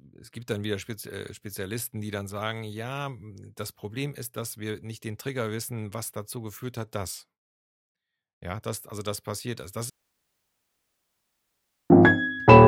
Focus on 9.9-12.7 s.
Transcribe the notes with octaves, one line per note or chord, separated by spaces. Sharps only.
G#1 F3
G#6
D#1 C#5 B5 E7